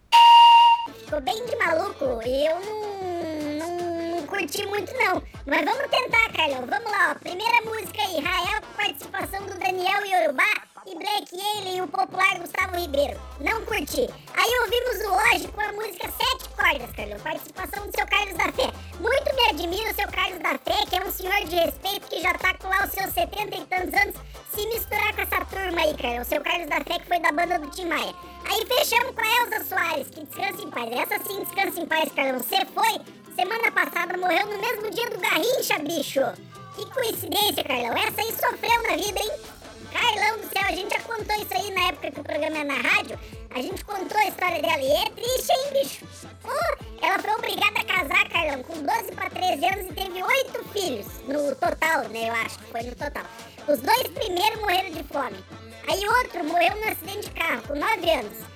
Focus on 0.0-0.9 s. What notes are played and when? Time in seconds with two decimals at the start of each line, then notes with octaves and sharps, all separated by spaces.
0.13 A#5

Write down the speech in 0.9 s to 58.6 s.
Ficou bem de maluco. Eu não, não curti muito, não. Mas vamos tentar, Carlão. Vamos lá, ó. Primeira música aí, Rael com participação do Daniel Yorubá e Black Alien e o popular Gustavo Ribeiro. Não curti. Aí ouvimos o Hoje com a música Sete Cordas, Carlão. Participação do seu Carlos da Fé. Muito me admira o seu Carlos da Fé, que é um senhor de respeito que já tá com lá os seus 70 e tantos anos se misturar com essa turma aí, Carlão. O seu Carlos da Fé que foi da banda do Tim Maia. Aí fechamos com a Elza Soares, que descansa em paz. Essa sim descansa em paz, Carlão. Você foi, semana passada, morreu no mesmo dia do Garrincha, bicho. Que coincidência, Carlão. Essa aí sofreu na vida, hein? Carlão do céu, a gente já contou isso aí na época que o programa era na rádio. A gente contou a história dela e é triste, hein, bicho? Pô, ela foi obrigada a casar, Carlão, com 12 para 13 anos e teve 8 filhos no total, né? Eu acho que foi no total. Os dois primeiros morreram de fome. Aí outro morreu num acidente de carro, com 9 anos.